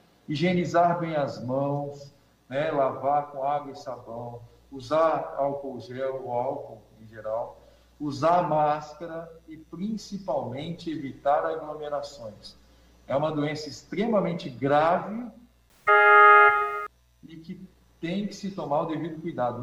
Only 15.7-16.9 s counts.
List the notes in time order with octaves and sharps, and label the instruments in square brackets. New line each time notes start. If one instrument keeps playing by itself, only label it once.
[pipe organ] G#4 D#5 F5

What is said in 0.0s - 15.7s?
higienizar bem as mãos, né, lavar com água e sabão, usar álcool gel ou álcool em geral, usar máscara e principalmente evitar aglomerações. É uma doença extremamente grave